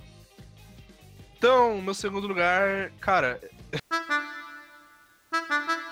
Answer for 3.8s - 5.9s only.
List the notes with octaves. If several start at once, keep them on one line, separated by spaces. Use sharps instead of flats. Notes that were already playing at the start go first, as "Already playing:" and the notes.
E4
D4
E4
D4
E4